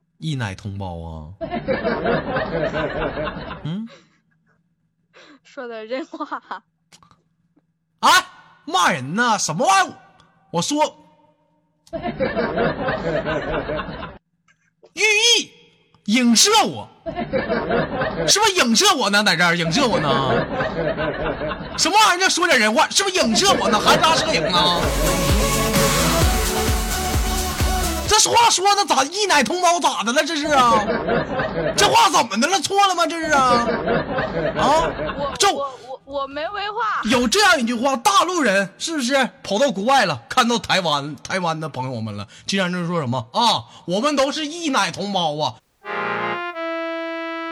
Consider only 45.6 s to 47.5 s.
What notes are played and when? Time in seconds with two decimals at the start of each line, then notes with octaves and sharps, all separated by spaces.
45.84 A#2 F3 G#3 G4
46.18 F4
46.53 E4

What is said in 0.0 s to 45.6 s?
一奶同胞啊。嗯，说的人话。啊，骂人呢？什么玩意儿？我说，寓意影射我，是不是影射我呢？在这儿影射我呢？什么玩意儿？说点人话，是不是影射我呢？含沙射影呢？这话说的咋一奶同胞咋的了？这是啊？这话怎么的了？错了吗？这是啊？啊我？就我我我没文化，有这样一句话，大陆人是不是跑到国外了，看到台湾台湾的朋友们了，竟然就说什么啊，我们都是一奶同胞啊？